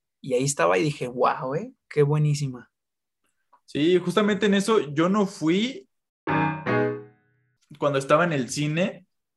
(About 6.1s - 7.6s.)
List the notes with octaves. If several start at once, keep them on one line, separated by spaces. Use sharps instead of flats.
G#1 F#2 D#3
B2 G#3 D#4 G#4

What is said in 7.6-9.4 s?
cuando estaba en el cine